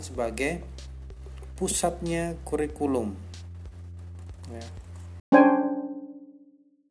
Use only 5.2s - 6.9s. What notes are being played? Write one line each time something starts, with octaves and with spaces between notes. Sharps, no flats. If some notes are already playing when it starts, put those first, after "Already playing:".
C#4 D4 C5 G5 G#5